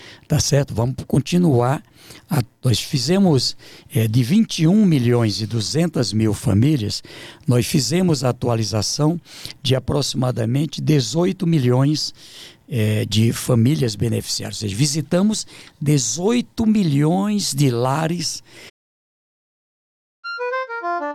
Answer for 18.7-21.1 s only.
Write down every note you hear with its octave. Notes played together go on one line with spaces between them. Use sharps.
F6
B4
C5
A#4
F4
D4